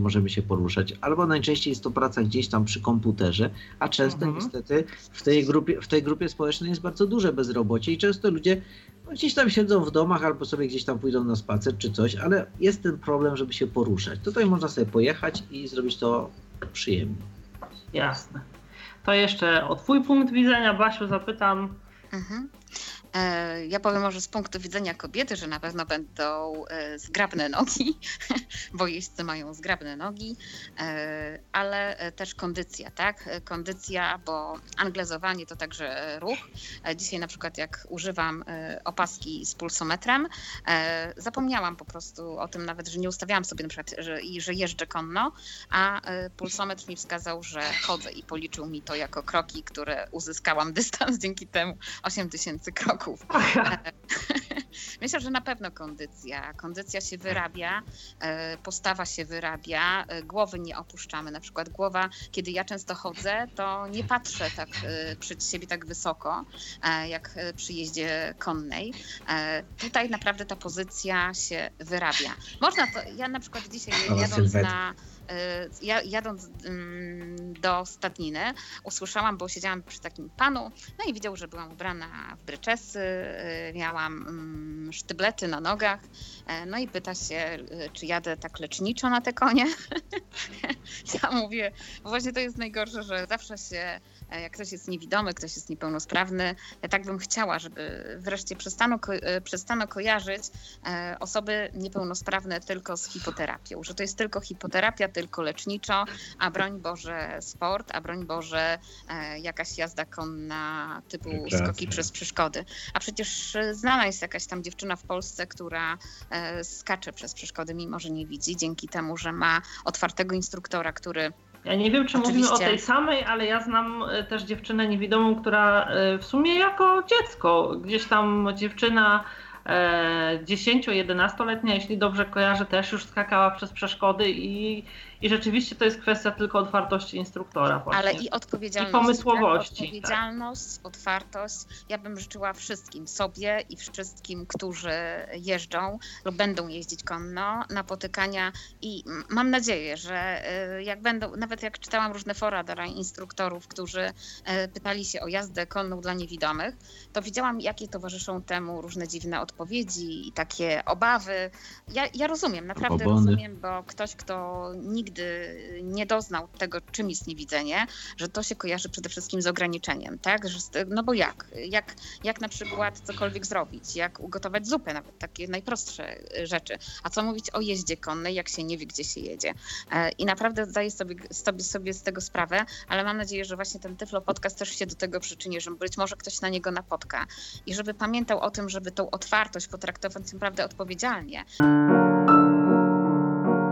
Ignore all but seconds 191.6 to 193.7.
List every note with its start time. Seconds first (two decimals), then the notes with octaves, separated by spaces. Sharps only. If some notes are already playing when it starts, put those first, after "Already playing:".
Already playing: D3 F#6
191.88 F#3 A#3
192.28 D3 E6
192.67 F#3 A#3
193.05 D3
193.44 F#3 A#3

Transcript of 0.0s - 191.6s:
możemy się poruszać, albo najczęściej jest to praca gdzieś tam przy komputerze, a często mhm. niestety w tej, grupie, w tej grupie społecznej jest bardzo duże bezrobocie i często ludzie no, gdzieś tam siedzą w domach albo sobie gdzieś tam pójdą na spacer czy coś, ale jest ten problem, żeby się poruszać. Tutaj można sobie pojechać i zrobić to przyjemnie. Jasne. To jeszcze o Twój punkt widzenia, Basiu, zapytam. Mhm. E, ja powiem może z punktu widzenia kobiety, że na pewno będą e, zgrabne nogi, bo jeźdźcy mają zgrabne nogi, e, ale też kondycja, tak? Kondycja, bo anglezowanie to także ruch. Dzisiaj na przykład jak używam opaski z pulsometrem, zapomniałam po prostu o tym nawet, że nie ustawiałam sobie na przykład, że, że jeżdżę konno, a pulsometr mi wskazał, że chodzę i policzył mi to jako kroki, które uzyskałam dystans dzięki temu 8000 kroków kroków. Myślę, że na pewno kondycja. Kondycja się wyrabia, e, postawa się wyrabia, e, głowy nie opuszczamy. Na przykład głowa, kiedy ja często chodzę, to nie patrzę tak e, przed siebie tak wysoko, jak przy jeździe konnej. Tutaj naprawdę ta pozycja się wyrabia. Można to, ja na przykład dzisiaj jadąc na Y, jadąc mm, do stadniny, usłyszałam, bo siedziałam przy takim panu, no i widział, że byłam ubrana w bryczesy, y, miałam sztyblety na nogach, no i pyta się, y, czy jadę tak leczniczo na te konie. ja mówię, bo właśnie to jest najgorsze, że zawsze się E, jak ktoś jest niewidomy, ktoś jest niepełnosprawny. Ja tak bym chciała, żeby wreszcie przestano, ko e, przestano kojarzyć e, osoby niepełnosprawne tylko z hipoterapią, że to jest tylko hipoterapia, tylko leczniczo, a broń Boże sport, a broń Boże jakaś jazda konna typu skoki przez przeszkody. A przecież znana jest jakaś tam dziewczyna w Polsce, która skacze przez przeszkody, mimo że nie widzi, dzięki temu, że ma otwartego instruktora, który ja nie wiem, czy Oczywiście. mówimy o tej samej, ale ja znam e, też dziewczynę niewidomą, która e, w sumie jako dziecko, gdzieś tam dziewczyna e, 10-11-letnia, jeśli dobrze kojarzę, też już skakała przez przeszkody i, i rzeczywiście to jest kwestia tylko otwartości instruktora. Właśnie. Ale i odpowiedzialność. I pomysłowości, Tak? Odpowiedzialność, otwartość. Ja bym życzyła wszystkim, sobie i wszystkim, którzy jeżdżą lub będą jeździć konno, napotykania i mam nadzieję, że y, jak będą, nawet jak czytałam różne fora dla instruktorów, którzy e, pytali się o jazdę konną dla niewidomych, to widziałam, jakie towarzyszą temu różne dziwne odpowiedzi i takie obawy. Ja, ja rozumiem, naprawdę Obony. rozumiem, bo ktoś, kto nigdy nie doznał tego, czym jest niewidzenie, że to się kojarzy przede wszystkim z ograniczeniem, tak? Że, no bo jak? jak? Jak na przykład cokolwiek zrobić? Jak ugotować zupę, nawet takie najprostsze y, rzeczy. A co mówić o jeździe konnej, jak się nie wie, gdzie się jedzie? E, I naprawdę zdaję sobie, sobie, sobie z tego sprawę, ale mam nadzieję, że właśnie ten Tyflo Podcast też się do tego przyczyni, że być może ktoś na niego napotka i żeby pamiętał o tym, żeby tą otwartość potraktować naprawdę odpowiedzialnie,